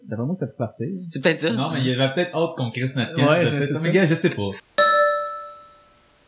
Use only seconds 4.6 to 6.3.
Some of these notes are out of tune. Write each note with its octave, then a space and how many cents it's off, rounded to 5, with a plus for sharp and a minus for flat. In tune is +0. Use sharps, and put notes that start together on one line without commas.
D5 +0 E6 +0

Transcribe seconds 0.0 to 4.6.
D'après moi, c'était pour partir. C'est peut-être ça. Non, mais il y avait peut-être hâte qu'on crisse notre. Mais gars, je sais pas.